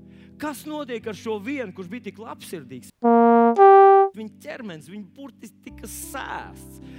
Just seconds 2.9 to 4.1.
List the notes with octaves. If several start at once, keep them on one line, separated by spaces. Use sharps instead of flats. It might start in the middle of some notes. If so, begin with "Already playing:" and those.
A#3
G4